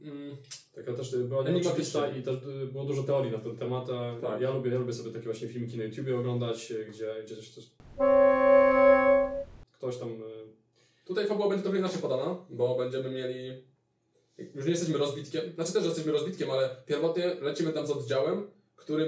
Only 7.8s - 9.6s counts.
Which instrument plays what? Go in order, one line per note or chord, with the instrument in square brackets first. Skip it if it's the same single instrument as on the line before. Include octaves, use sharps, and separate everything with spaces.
[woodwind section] C4 C#5